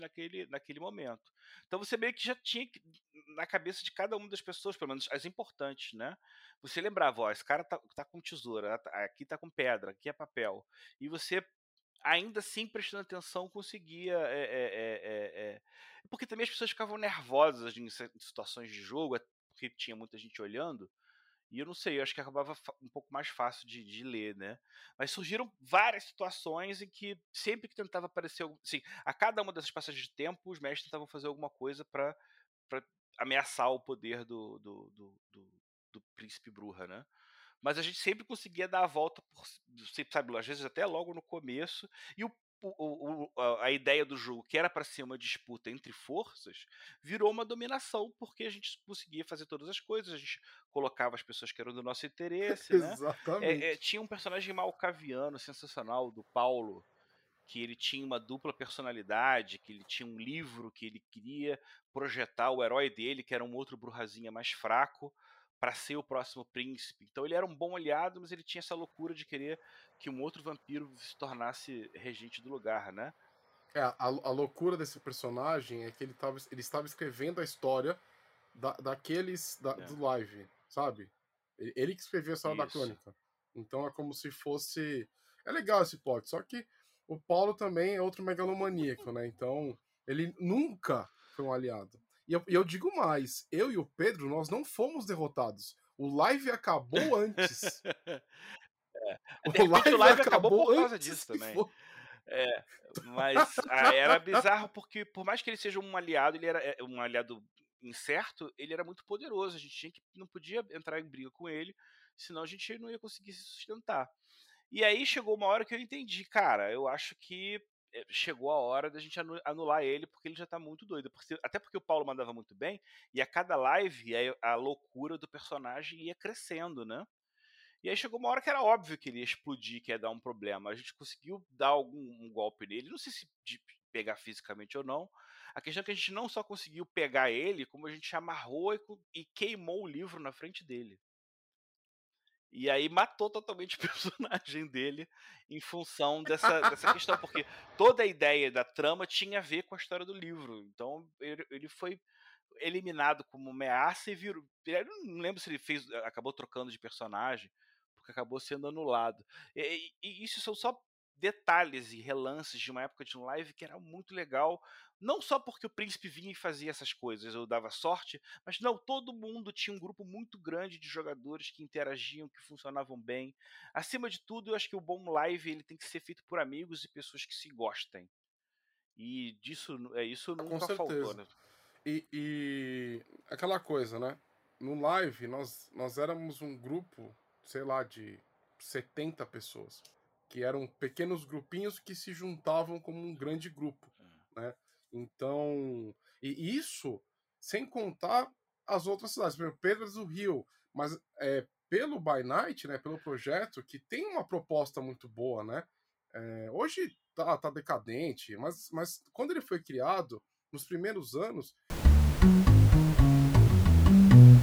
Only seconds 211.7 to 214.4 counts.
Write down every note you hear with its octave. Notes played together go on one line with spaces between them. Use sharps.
D2
F#3
G#1
D#3
C#3
A1
F#2
E2
G3
B2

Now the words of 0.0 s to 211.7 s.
naquele, naquele momento. Então você meio que já tinha na cabeça de cada uma das pessoas, pelo menos as importantes, né? Você lembrava, ó, esse cara tá, tá com tesoura, tá, aqui tá com pedra, aqui é papel. E você ainda assim prestando atenção conseguia é, é, é, é porque também as pessoas ficavam nervosas em situações de jogo porque tinha muita gente olhando e eu não sei, eu acho que acabava um pouco mais fácil de, de, ler, né? Mas surgiram várias situações em que sempre que tentava aparecer, assim, a cada uma dessas passagens de tempo, os mestres tentavam fazer alguma coisa para ameaçar o poder do, do, do, do, do príncipe Bruja, né? mas a gente sempre conseguia dar a volta por, sabe, às vezes até logo no começo, e o o, o, a ideia do jogo, que era para ser uma disputa entre forças, virou uma dominação, porque a gente conseguia fazer todas as coisas, a gente colocava as pessoas que eram do nosso interesse. né? Exatamente. É, é, tinha um personagem malcaviano sensacional, do Paulo, que ele tinha uma dupla personalidade, que ele tinha um livro que ele queria projetar o herói dele, que era um outro Brujazinha mais fraco para ser o próximo príncipe. Então ele era um bom aliado, mas ele tinha essa loucura de querer que um outro vampiro se tornasse regente do lugar, né? É, a, a loucura desse personagem é que ele, tava, ele estava escrevendo a história da, daqueles da, é. do live, sabe? Ele, ele que escreveu a história Isso. da crônica. Então é como se fosse. É legal esse plot, só que o Paulo também é outro megalomaníaco, né? Então ele nunca foi um aliado. E eu, eu, digo mais, eu e o Pedro, nós não fomos derrotados. O live acabou antes. é. O live, o live acabou, acabou por causa disso também. For... É, mas ah, era bizarro porque, por mais que ele seja um aliado, ele era é, um aliado incerto, ele era muito poderoso. A gente tinha que, não podia entrar em briga com ele, senão a gente não ia conseguir se sustentar. E aí chegou uma hora que eu entendi, cara, eu acho que chegou a hora da gente anular ele porque ele já tá muito doido. Até porque o Paulo mandava muito bem, e a cada live a, a loucura do personagem ia crescendo, né? E aí chegou uma hora que era óbvio que ele ia explodir, que ia dar um problema. A gente conseguiu dar algum um golpe nele, não sei se de pegar fisicamente ou não. A questão é que a gente não só conseguiu pegar ele, como a gente amarrou e, e queimou o livro na frente dele. E aí matou totalmente o personagem dele em função dessa, dessa questão, porque toda a ideia da trama tinha a ver com a história do livro. Então ele, ele foi eliminado como ameaça e virou. Eu não lembro se ele fez, acabou trocando de personagem, porque acabou sendo anulado. E, e, isso são só detalhes e relances de uma época de um live que era muito legal, não só porque o príncipe vinha e fazia essas coisas, eu dava sorte, mas não, todo mundo tinha um grupo muito grande de jogadores que interagiam, que funcionavam bem. Acima de tudo, eu acho que o bom live ele tem que ser feito por amigos e pessoas que se gostem. E disso é isso nunca faltou, né? E, e aquela coisa, né? No live nós nós éramos um grupo, sei lá, de 70 pessoas que eram pequenos grupinhos que se juntavam como um grande grupo, é. né? Então, e isso sem contar as outras cidades, por exemplo, Pedras do Rio, mas é, pelo By Night, né, pelo projeto, que tem uma proposta muito boa, né? É, hoje tá, tá decadente, mas, mas quando ele foi criado, nos primeiros anos,